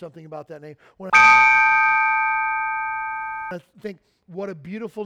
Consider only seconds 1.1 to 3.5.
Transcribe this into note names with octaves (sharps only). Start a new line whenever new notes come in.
A5 D#6 G6 C#7 D7